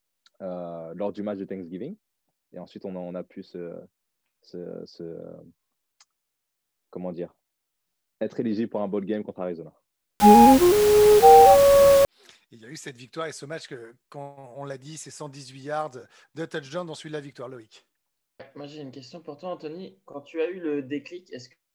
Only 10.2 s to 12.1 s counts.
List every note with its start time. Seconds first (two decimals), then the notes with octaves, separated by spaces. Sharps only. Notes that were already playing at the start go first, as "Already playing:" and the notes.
10.21 G#3 G#5
10.35 A#3
10.46 C4
10.60 F4
10.72 G#4
11.22 A#4 G5
11.46 C#5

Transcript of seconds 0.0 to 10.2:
euh, lors du match de Thanksgiving. Et ensuite, on a, on a pu se, comment dire, être éligible pour un bowl game contre Arizona.